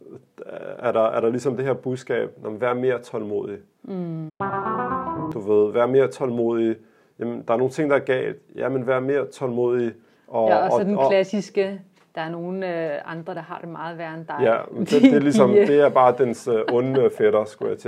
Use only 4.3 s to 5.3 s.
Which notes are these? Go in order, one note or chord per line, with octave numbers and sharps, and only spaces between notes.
C3 G3
G3
F#3 A3 B3 F#4
B3
E2 C4
E4
C3 D#3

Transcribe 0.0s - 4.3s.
er, der, er der ligesom det her budskab, når vær mere tålmodig. Mm.